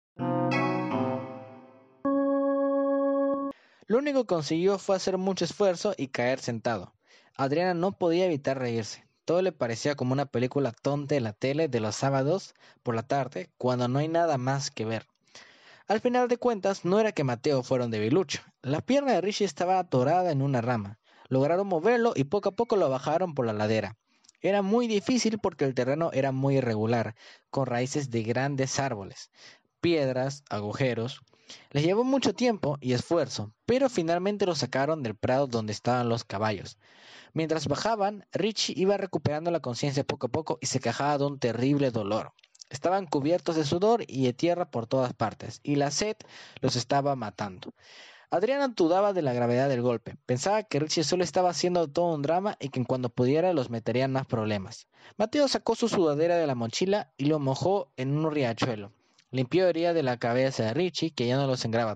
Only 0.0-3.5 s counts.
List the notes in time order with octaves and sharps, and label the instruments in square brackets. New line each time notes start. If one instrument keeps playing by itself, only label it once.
[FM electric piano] C3 B3 [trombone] F3 [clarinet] D#4
[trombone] F#3 [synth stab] E5 G#5 C#6
[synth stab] A2 [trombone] C3 [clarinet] B3 [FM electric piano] C4
[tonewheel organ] C#4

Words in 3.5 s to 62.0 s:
Lo único que consiguió fue hacer mucho esfuerzo y caer sentado. Adriana no podía evitar reírse. Todo le parecía como una película tonta de la tele de los sábados por la tarde, cuando no hay nada más que ver. Al final de cuentas, no era que Mateo fuera un debilucho. La pierna de Richie estaba atorada en una rama. Lograron moverlo y poco a poco lo bajaron por la ladera. Era muy difícil porque el terreno era muy irregular, con raíces de grandes árboles, piedras, agujeros. Les llevó mucho tiempo y esfuerzo, pero finalmente lo sacaron del prado donde estaban los caballos. Mientras bajaban, Richie iba recuperando la conciencia poco a poco y se quejaba de un terrible dolor. Estaban cubiertos de sudor y de tierra por todas partes, y la sed los estaba matando. Adriana dudaba de la gravedad del golpe. Pensaba que Richie solo estaba haciendo todo un drama y que cuando pudiera los metería en más problemas. Mateo sacó su sudadera de la mochila y lo mojó en un riachuelo. Limpió herida de la cabeza de Richie, que ya no lo sangraba